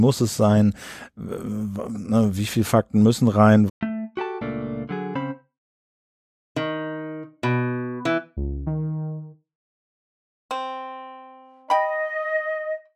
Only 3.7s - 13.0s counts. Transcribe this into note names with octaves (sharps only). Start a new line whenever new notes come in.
A3
F#4 G4 A4 A5
C#2 A#2 A3 A#3 D4
D3 F#3 G#4
C#3 C4 C#4 C5 B5
D#3
B2
E3
C#2
D#3
C4
D#5 G5 B5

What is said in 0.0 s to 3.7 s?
Muss es sein? Ne, wie viel Fakten müssen rein?